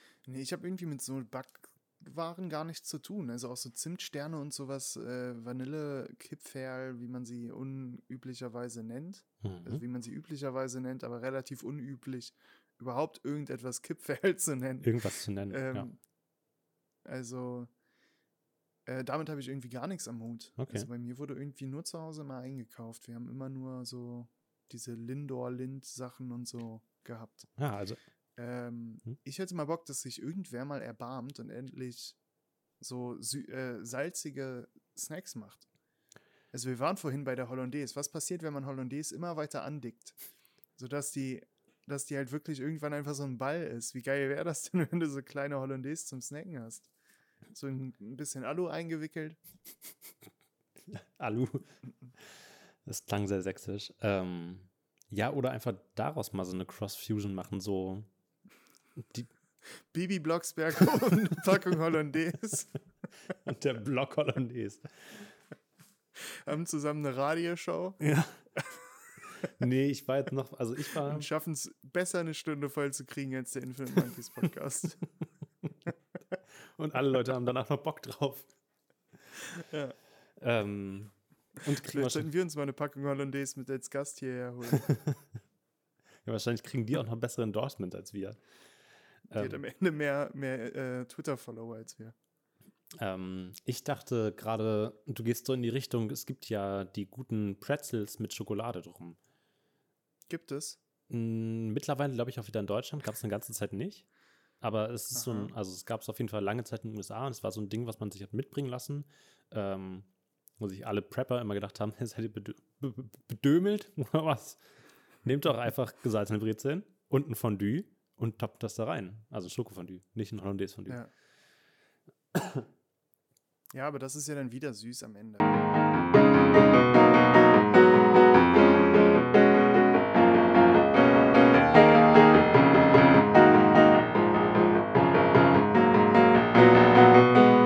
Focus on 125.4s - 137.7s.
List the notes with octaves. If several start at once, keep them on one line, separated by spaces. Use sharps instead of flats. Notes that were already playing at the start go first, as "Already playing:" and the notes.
Already playing: G#2 D#3 A#3
G#2
D#3 A#3
F2
C#3 G#3 D#4
F2
C#3 G#3 D#4
B2
F#3 A#3 D#4
B2
F#3 A#3 D#4
G#2
F#3 B3 F#4
G#2
F#3 B3 F#4
F2
F3 G#3 C#4
F2
F3 G#3 C#4
B2
G#3 C#4 F#4
B2
G#3 C#4 F#4
G#1
F#2 F3 A#3 F4
G#1
F#2 F3 A#3 F4
C#2
B2 A#3 C#4
C#2
B2 A#3 C#4
D#2
D#3 A#3 D#4 G#4
D#2
D#3 A#3 D#4 G#4
F1
F2 C#3
F1
F2 C#3
G#2
D#3 A#3 D#4 F#4
G#2
D#3 A#3 D#4 F#4
A#1
G#2 F3
A#1
G#2 F3
G#1
F#2 C#3 F3
G#1
F#2 C#3 F3
G#2
F#3 A#3
G#2
F#3 A#3
A#1
A#2 F#3 B3 F#4
A#1
A#2 F#3 B3 F#4
B2
G#3 B3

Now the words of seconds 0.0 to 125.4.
Nee, ich habe irgendwie mit so Backwaren gar nichts zu tun. Also auch so Zimtsterne und sowas, äh, Vanillekipferl, wie man sie unüblicherweise nennt. Also wie man sie üblicherweise nennt, aber relativ unüblich, überhaupt irgendetwas Kipferl zu nennen. Irgendwas zu nennen. Ähm, ja. Also, äh, damit habe ich irgendwie gar nichts am Hut. Okay. Also bei mir wurde irgendwie nur zu Hause mal eingekauft. Wir haben immer nur so diese Lindor-Lind-Sachen und so gehabt. ja, also Ähm, Hm? Ich hätte mal Bock, dass sich irgendwer mal erbarmt und endlich so äh, salzige Snacks macht. Also wir waren vorhin bei der Hollandaise. Was passiert, wenn man Hollandaise immer weiter andickt? Sodass die, dass die halt wirklich irgendwann einfach so ein Ball ist. Wie geil wäre das denn, wenn du so kleine Hollandaise zum Snacken hast? So ein, ein bisschen Alu eingewickelt. Alu. Das klang sehr sächsisch. Ähm, ja, oder einfach daraus mal so eine Cross-Fusion machen, so die, Bibi Blocksberg und eine Packung Hollandaise und der Block Hollandaise. haben zusammen eine Radioshow Ja. nee, ich war jetzt noch, also ich war, und schaffen es besser eine Stunde voll zu kriegen als der Infinite Monkeys Podcast. und alle Leute haben danach noch Bock drauf. Ja. Ähm, und Vielleicht sollten wir uns mal eine Packung Hollandaise mit als Gast hierher holen. ja, wahrscheinlich kriegen die auch noch bessere Endorsement als wir. Die hat am Ende mehr, mehr äh, Twitter-Follower als wir. Ähm, ich dachte gerade, du gehst so in die Richtung, es gibt ja die guten Pretzels mit Schokolade drum. Gibt es? Mm, Mittlerweile, glaube ich, auch wieder in Deutschland, gab es eine ganze Zeit nicht. Aber es ist so ein, also es gab es auf jeden Fall lange Zeit in den USA und es war so ein Ding, was man sich hat mitbringen lassen. Ähm, wo sich alle Prepper immer gedacht haben, seid ihr bedö be- be- bedömelt oder was? Nehmt doch einfach gesalzene Brezeln und ein Fondue und toppt das da rein. Also Schokofondue, nicht ein Hollandaise-Fondue. Ja. ja, aber das ist ja dann wieder süß am Ende.